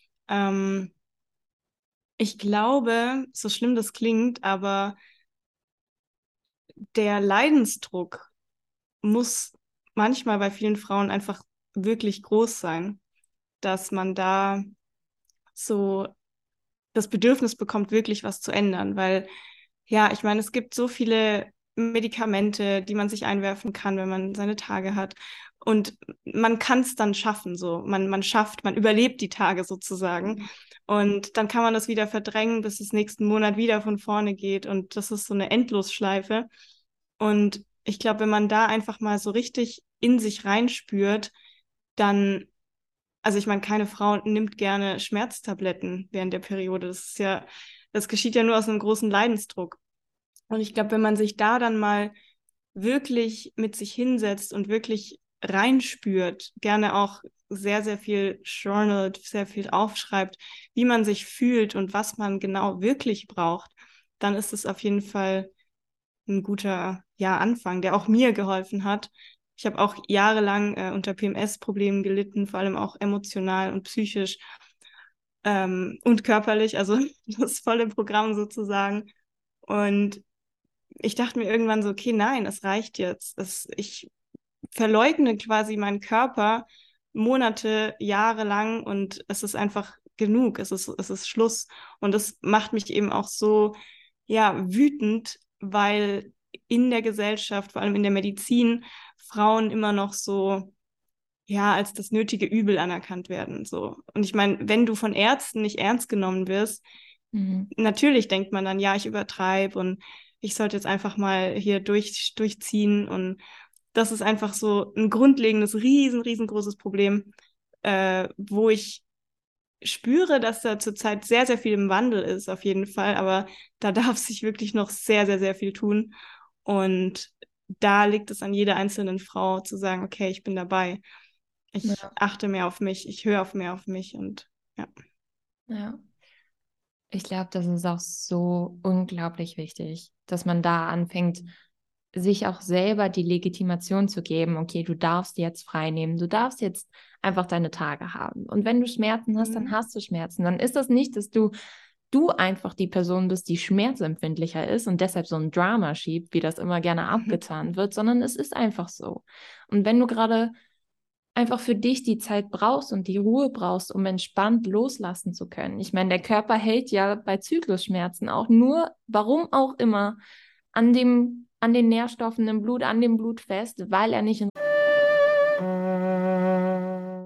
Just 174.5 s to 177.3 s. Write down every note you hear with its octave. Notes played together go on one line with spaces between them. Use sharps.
D5
F#3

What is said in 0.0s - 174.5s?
Ähm, ich glaube, so schlimm das klingt, aber der Leidensdruck muss manchmal bei vielen Frauen einfach wirklich groß sein, dass man da so das Bedürfnis bekommt, wirklich was zu ändern. Weil, ja, ich meine, es gibt so viele Medikamente, die man sich einwerfen kann, wenn man seine Tage hat. Und man kann es dann schaffen, so. Man, man schafft, man überlebt die Tage sozusagen. Mhm. Und dann kann man das wieder verdrängen, bis es nächsten Monat wieder von vorne geht. Und das ist so eine Endlosschleife. Und ich glaube, wenn man da einfach mal so richtig in sich reinspürt, dann, also ich meine, keine Frau nimmt gerne Schmerztabletten während der Periode. Das ist ja, das geschieht ja nur aus einem großen Leidensdruck. Und ich glaube, wenn man sich da dann mal wirklich mit sich hinsetzt und wirklich reinspürt, gerne auch sehr, sehr viel journalt, sehr viel aufschreibt, wie man sich fühlt und was man genau wirklich braucht, dann ist es auf jeden Fall ein guter ja, Anfang, der auch mir geholfen hat. Ich habe auch jahrelang äh, unter PMS-Problemen gelitten, vor allem auch emotional und psychisch ähm, und körperlich, also das volle Programm sozusagen. Und ich dachte mir irgendwann so, okay, nein, es reicht jetzt. Es, ich verleugne quasi meinen Körper Monate, Jahre lang und es ist einfach genug. Es ist, es ist Schluss. Und das macht mich eben auch so, ja, wütend, weil in der Gesellschaft, vor allem in der Medizin, Frauen immer noch so ja als das nötige Übel anerkannt werden. So. Und ich meine, wenn du von Ärzten nicht ernst genommen wirst, mhm. natürlich denkt man dann, ja, ich übertreibe und ich sollte jetzt einfach mal hier durch, durchziehen. Und das ist einfach so ein grundlegendes, riesen, riesengroßes Problem, äh, wo ich spüre, dass da zurzeit sehr, sehr viel im Wandel ist, auf jeden Fall. Aber da darf sich wirklich noch sehr, sehr, sehr viel tun. Und da liegt es an jeder einzelnen Frau zu sagen, okay, ich bin dabei. Ich ja. achte mehr auf mich, ich höre auf mehr auf mich und ja. Ja. Ich glaube, das ist auch so unglaublich wichtig, dass man da anfängt, sich auch selber die Legitimation zu geben, okay, du darfst jetzt frei nehmen, du darfst jetzt einfach deine Tage haben. Und wenn du Schmerzen hast, mhm. dann hast du Schmerzen. Dann ist das nicht, dass du du einfach die Person bist, die schmerzempfindlicher ist und deshalb so ein Drama schiebt, wie das immer gerne mhm. abgetan wird, sondern es ist einfach so. Und wenn du gerade einfach für dich die Zeit brauchst und die Ruhe brauchst, um entspannt loslassen zu können. Ich meine, der Körper hält ja bei Zyklusschmerzen auch nur, warum auch immer, an dem, an den Nährstoffen im Blut, an dem Blut fest, weil er nicht in